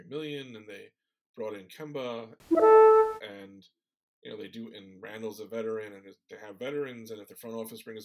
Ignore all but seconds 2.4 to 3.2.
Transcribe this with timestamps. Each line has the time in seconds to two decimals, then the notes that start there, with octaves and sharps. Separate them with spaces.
2.51 E4
2.56 E5
2.61 A4